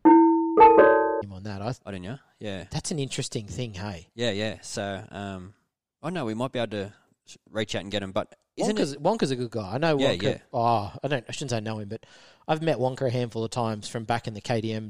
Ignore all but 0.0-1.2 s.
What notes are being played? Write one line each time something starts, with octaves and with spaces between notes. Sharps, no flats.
E4
A4 A#4 A5
F#4 A4 C#5 D5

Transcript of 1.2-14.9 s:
him on that. I, I don't know. Yeah, that's an interesting thing. Hey, yeah, yeah. So, um, I know we might be able to s- reach out and get him, but Isn't Wonka's, Wonka's a good guy. I know Yeah, Wonka. yeah. Oh, I don't. I shouldn't say know him, but I've met Wonka a handful of times from back in the KTM